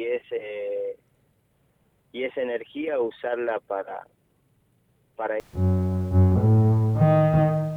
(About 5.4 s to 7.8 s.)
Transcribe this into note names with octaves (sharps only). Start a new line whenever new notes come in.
F#2
F#2
A2
D#3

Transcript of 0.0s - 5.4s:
ese y esa energía usarla para para